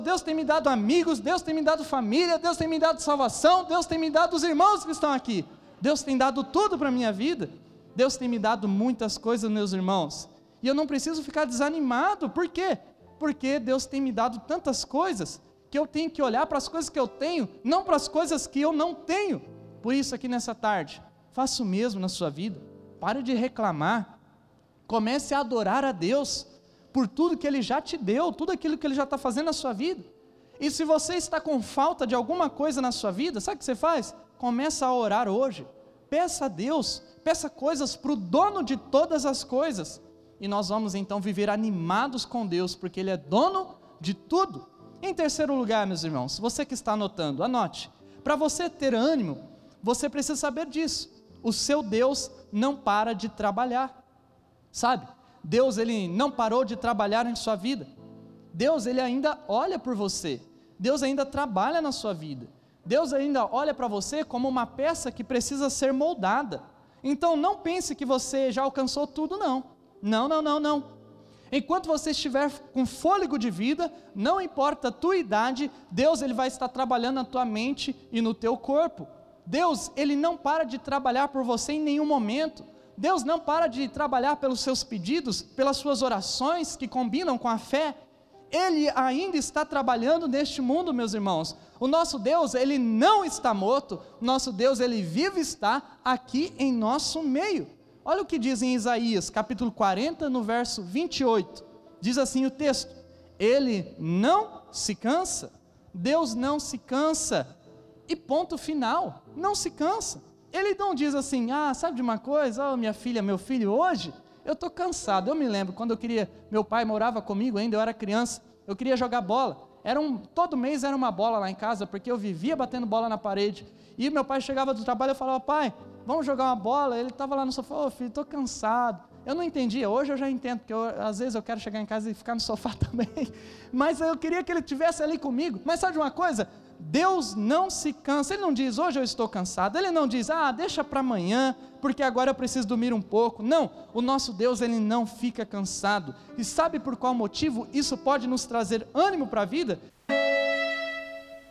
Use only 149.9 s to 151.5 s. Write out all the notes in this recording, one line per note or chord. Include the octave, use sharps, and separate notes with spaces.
C#4 E5